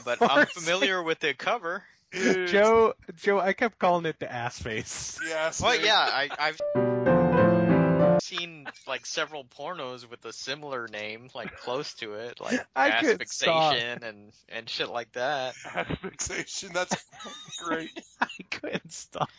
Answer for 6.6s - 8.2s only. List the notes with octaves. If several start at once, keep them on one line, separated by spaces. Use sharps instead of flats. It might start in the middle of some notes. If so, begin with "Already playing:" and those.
Already playing: D5
B2 G3
E2 D3 F3 C5
B4
A2 F3 C5
F2 E3 G3
D3 F3 D5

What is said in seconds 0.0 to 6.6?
but I'm familiar with the cover. Joe, Joe, I kept calling it the ass face. The Asphyx. Well, yeah, I, I've